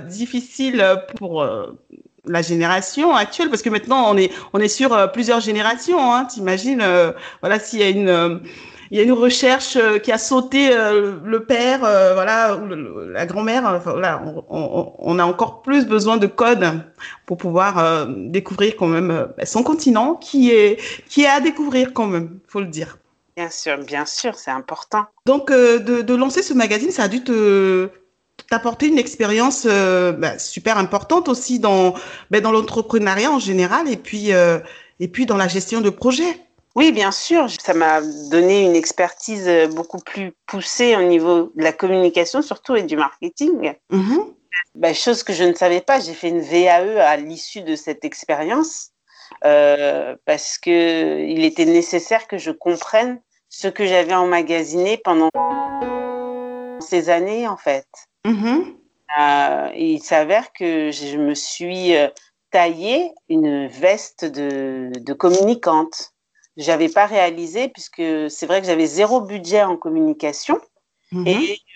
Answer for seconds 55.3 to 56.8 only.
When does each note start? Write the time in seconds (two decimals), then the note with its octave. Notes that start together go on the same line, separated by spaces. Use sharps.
55.34 B3 C#5 G#5 B5
55.50 C#4
55.67 C#4
55.81 B3